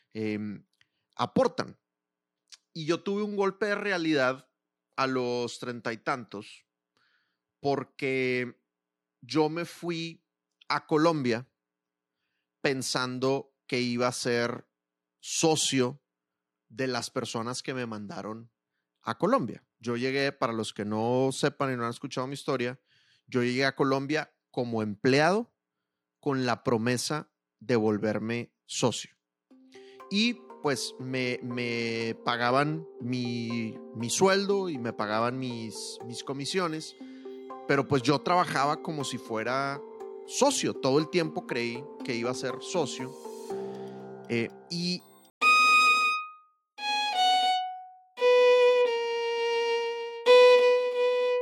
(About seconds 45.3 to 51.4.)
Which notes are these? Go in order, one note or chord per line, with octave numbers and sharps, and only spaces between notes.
D#6
G#5
F#5
B4
A#4
B4
B4
B4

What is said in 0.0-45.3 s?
eh, aportan. Y yo tuve un golpe de realidad a los treinta y tantos, porque yo me fui a Colombia pensando que iba a ser socio de las personas que me mandaron a Colombia. Yo llegué, para los que no sepan y no han escuchado mi historia, yo llegué a Colombia como empleado con la promesa de volverme socio. Y pues me, me pagaban mi, mi, sueldo y me pagaban mis, mis comisiones, pero pues yo trabajaba como si fuera socio. Todo el tiempo creí que iba a ser socio. Eh, y